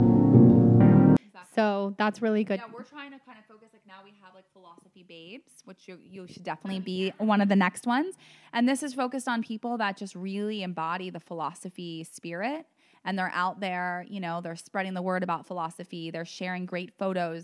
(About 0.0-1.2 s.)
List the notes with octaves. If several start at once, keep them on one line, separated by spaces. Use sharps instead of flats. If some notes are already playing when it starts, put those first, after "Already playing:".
Already playing: A#2 D3 F#3 C4
A#2
D#3 G3 C4